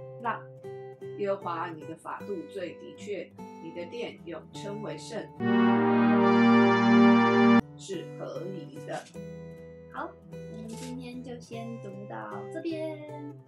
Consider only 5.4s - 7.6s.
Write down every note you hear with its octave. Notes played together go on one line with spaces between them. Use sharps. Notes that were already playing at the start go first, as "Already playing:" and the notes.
Already playing: A#2 G3 A#3 F#4
D#4
D5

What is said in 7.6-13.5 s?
是合宜的。好，我们今天就先读到这边。